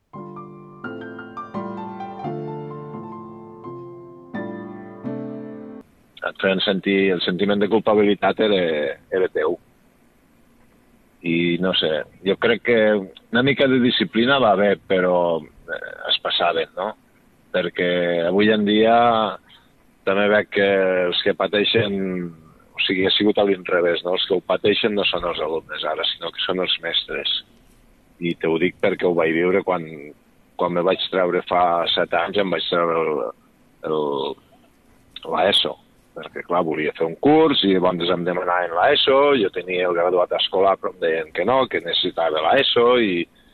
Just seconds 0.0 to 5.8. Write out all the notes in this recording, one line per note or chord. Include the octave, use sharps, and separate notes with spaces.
D3 G3 D4 F4 C6
D6
A2 A3 C4 F4 F6
G6
F6
D6
A2 G3 F4 C6
A5
G5
G5
D3 F3 A3 F4 F5
A5
C6
A2 F3 A3 C6
A5
C6
C3 F3 C4 F4 C6
A2 G3 D4 F4 A6
C3 A3 D4